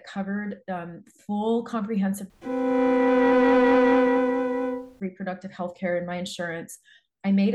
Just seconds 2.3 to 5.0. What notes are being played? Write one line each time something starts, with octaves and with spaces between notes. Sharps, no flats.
C4 B4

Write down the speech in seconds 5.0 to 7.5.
reproductive health care in my insurance. I made